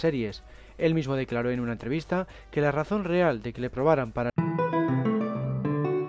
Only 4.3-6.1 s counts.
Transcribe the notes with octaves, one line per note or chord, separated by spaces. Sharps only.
E3
B4
E4
C3
A3
D5
C2
D3
F#4